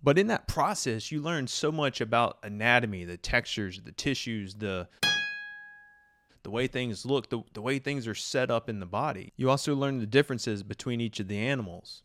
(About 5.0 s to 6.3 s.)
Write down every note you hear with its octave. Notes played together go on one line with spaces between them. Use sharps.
G#5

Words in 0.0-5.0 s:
But in that process, you learn so much about anatomy, the textures, the tissues, the